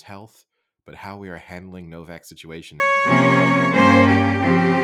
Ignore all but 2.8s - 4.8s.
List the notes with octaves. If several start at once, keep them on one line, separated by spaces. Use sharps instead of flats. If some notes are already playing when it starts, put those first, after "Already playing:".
Already playing: C#5
C3 F3 A#3 C#4
G2 G3 A#3 C#4 C5
G4
C#3 F3 C4